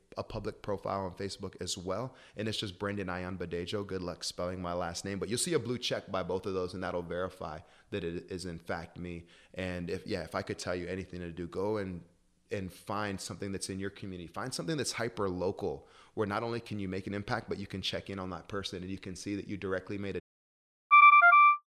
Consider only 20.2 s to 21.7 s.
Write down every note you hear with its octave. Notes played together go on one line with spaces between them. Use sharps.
D6
D6
D6
F5
D6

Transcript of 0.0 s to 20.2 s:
a public profile on Facebook as well. And it's just Brendon Ayanbadejo. Good luck spelling my last name. But you'll see a blue check by both of those, and that'll verify that it is in fact me. And if yeah, if I could tell you anything to do, go and and find something that's in your community. Find something that's hyper local where not only can you make an impact, but you can check in on that person and you can see that you directly made a